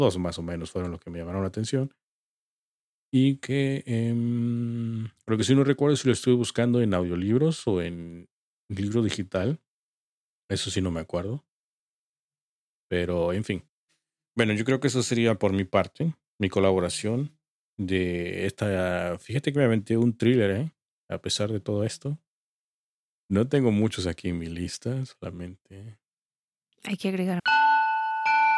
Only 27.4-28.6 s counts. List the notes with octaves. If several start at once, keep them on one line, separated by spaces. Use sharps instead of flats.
A5 F#6 F#7
A5 F#6 D7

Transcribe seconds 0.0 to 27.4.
dos más o menos fueron los que me llamaron la atención. Y que em, lo que sí no recuerdo es si lo estuve buscando en audiolibros o en libro digital. Eso sí no me acuerdo. Pero, en fin. Bueno, yo creo que eso sería por mi parte, mi colaboración de esta... Fíjate que me aventé un thriller, ¿eh? A pesar de todo esto. No tengo muchos aquí en mi lista, solamente... ¿Hay que agregar